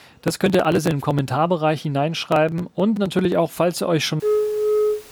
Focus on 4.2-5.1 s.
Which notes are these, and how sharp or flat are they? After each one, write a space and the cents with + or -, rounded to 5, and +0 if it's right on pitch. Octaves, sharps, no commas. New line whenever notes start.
G#4 +35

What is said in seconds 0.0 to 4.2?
Das könnt ihr alles in den Kommentarbereich hineinschreiben und natürlich auch, falls ihr euch schon